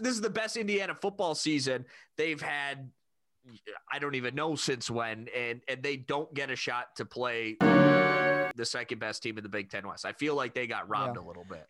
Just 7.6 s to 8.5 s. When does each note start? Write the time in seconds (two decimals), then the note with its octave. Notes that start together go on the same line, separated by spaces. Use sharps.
7.61 D3 F#3 A#3 D#4 F#4 G4 C#5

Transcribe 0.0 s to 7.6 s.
This is the best Indiana football season they've had. I don't even know since when, and and they don't get a shot to play